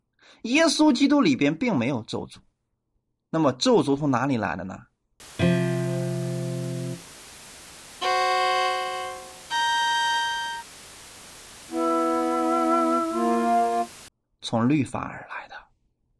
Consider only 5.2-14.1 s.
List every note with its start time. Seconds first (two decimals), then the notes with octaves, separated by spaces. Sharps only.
5.39 C3 F3
8.01 F#4 C5
9.51 A#5 G6
11.70 B3 E4
13.12 A#3 F4